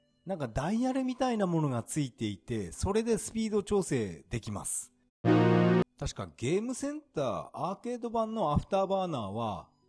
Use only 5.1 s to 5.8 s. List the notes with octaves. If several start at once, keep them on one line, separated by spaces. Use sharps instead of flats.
A#2 F3 A#3 D#4 F#4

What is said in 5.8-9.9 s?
確かゲームセンター、アーケード版のアフターバーナーは、